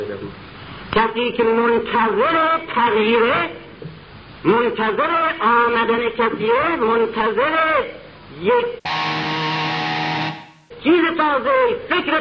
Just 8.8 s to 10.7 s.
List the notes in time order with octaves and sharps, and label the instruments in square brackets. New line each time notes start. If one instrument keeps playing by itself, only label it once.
[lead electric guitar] E2 D#3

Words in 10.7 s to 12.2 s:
چیز تازه فکر